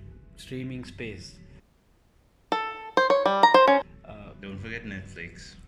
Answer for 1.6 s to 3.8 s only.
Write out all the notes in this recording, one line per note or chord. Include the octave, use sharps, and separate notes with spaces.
A4
C5
C#5
G3
A#5
C5
C#4